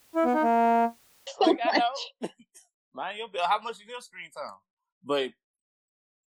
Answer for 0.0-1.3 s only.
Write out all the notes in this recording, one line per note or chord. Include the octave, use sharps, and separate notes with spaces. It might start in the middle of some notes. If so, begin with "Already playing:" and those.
E4
B3
D#4
A#3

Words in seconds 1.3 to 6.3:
so like, I know. Mind your bill. How much is your screen time? But